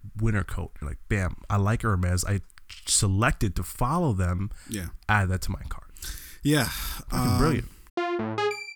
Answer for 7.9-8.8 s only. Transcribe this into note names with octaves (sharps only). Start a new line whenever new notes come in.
F4
A2
G#4
D7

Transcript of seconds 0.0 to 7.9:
winter coat, you're like bam, I like Hermes. I selected to follow them. yeah, Add that to my cart. yeah, Fucking um, brilliant.